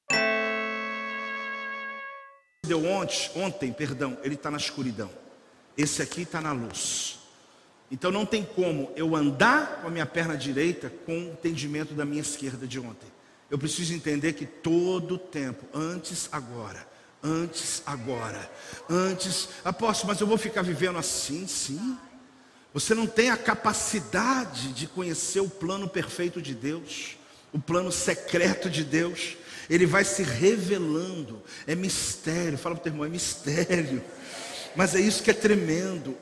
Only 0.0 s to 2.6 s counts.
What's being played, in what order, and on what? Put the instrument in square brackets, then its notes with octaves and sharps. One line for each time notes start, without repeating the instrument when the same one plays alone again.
[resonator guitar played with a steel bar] A3 C4 [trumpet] C#5 [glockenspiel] B6 E7